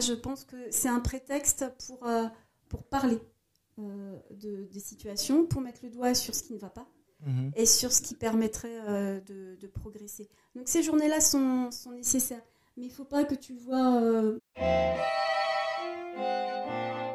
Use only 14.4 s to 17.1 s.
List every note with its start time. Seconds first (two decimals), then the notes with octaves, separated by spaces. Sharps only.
14.58 D#2 F3 C4 E4
14.96 D#5 E5 G5 B5 C#6
15.80 F4
16.13 G#3 C4 F#5
16.62 A#2 C4 D4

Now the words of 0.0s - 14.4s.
je pense que c'est un prétexte pour euh, pour parler euh, de des situations, pour mettre le doigt sur ce qui ne va pas. Mhm. Et sur ce qui permettrait euh, de, de, progresser. Donc ces journées-là sont, sont nécessaires. Mais il ne faut pas que tu vois,